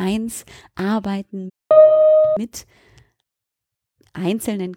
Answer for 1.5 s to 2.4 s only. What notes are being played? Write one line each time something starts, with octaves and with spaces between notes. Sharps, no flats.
D#5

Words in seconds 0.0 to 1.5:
eins Arbeiten